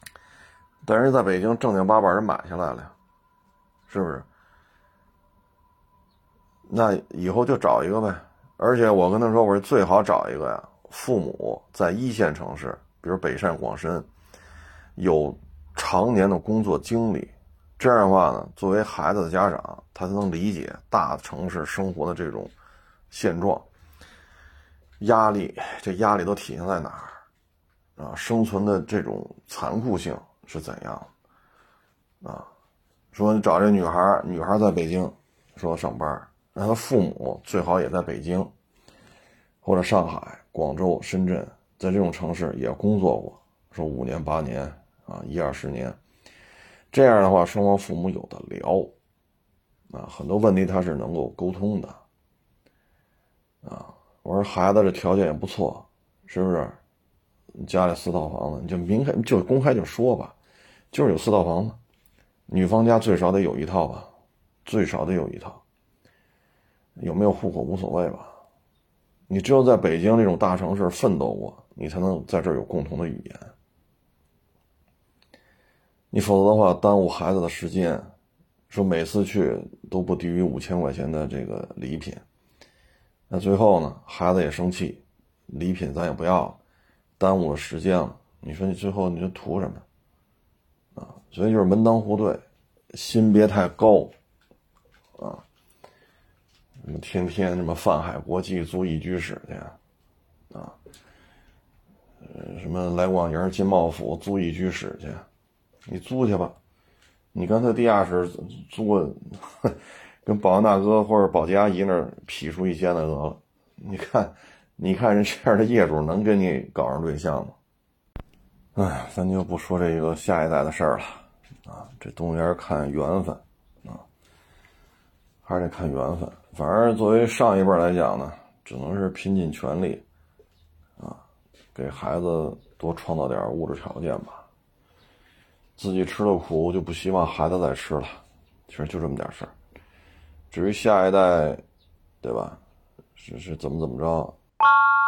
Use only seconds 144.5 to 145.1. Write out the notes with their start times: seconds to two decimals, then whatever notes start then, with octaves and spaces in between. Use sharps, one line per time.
144.60 A5 C#6 F6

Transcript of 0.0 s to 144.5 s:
但是在北京正经八百人买下来了，是不是？那以后就找一个呗。而且我跟他说，我说最好找一个呀，父母在一线城市，比如北上广深，有。常年的工作经历，这样的话呢，作为孩子的家长，他才能理解大城市生活的这种现状。压力，这压力都体现在哪儿？啊，生存的这种残酷性是怎样？啊，说你找这女孩，女孩在北京，说上班，那她父母最好也在北京，或者上海、广州、深圳，在这种城市也工作过，说五年八年。啊，一二十年，这样的话，双方父母有的聊，啊，很多问题他是能够沟通的，啊，我说孩子这条件也不错，是不是？家里四套房子，你就明开就公开就说吧，就是有四套房子，女方家最少得有一套吧，最少得有一套，有没有户口无所谓吧，你只有在北京这种大城市奋斗过，你才能在这儿有共同的语言。你否则的话，耽误孩子的时间，说每次去都不低于五千块钱的这个礼品，那最后呢，孩子也生气，礼品咱也不要，耽误了时间了。你说你最后你就图什么？啊，所以就是门当户对，心别太高，啊，什么天天什么泛海国际租一居室去，啊，呃，什么来广营金茂府租一居室去，你租去吧，你干脆地下室租个。跟保安大哥或者保洁阿姨那儿劈出一间来得了，你看，你看人这样的业主能跟你搞上对象吗？哎，咱就不说这个下一代的事儿了啊，这东西还是看缘分啊，还是得看缘分。反正作为上一辈来讲呢，只能是拼尽全力啊，给孩子多创造点物质条件吧。自己吃了苦，就不希望孩子再吃了。其实就这么点事儿。至于下一代，对吧？是是怎么怎么着，